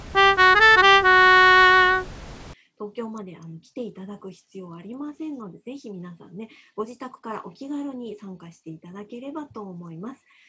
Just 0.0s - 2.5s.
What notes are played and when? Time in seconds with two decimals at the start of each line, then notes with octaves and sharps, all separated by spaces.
0.15 G4
0.37 F#4
0.55 G#4
0.60 A4
0.77 F#4
0.82 G4
1.04 F#4